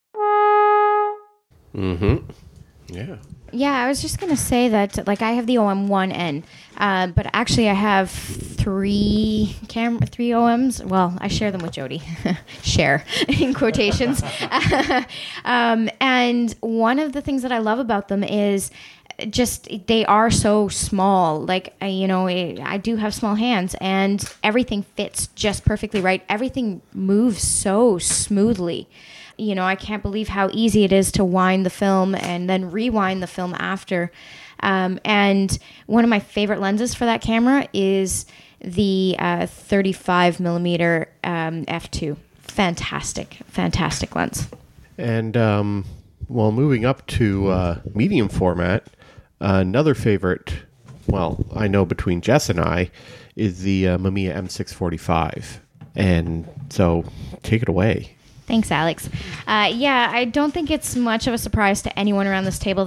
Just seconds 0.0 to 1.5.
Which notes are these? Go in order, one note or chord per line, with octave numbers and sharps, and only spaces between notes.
G#4